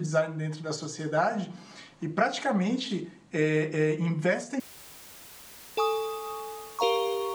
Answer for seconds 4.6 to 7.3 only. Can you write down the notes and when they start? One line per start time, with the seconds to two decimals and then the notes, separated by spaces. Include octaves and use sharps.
5.77 A4 G#5 C#6 D#6
6.79 G4 A#4 F5 A#5 C#6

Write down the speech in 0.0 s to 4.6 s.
design dentro da sociedade e praticamente é, é, investem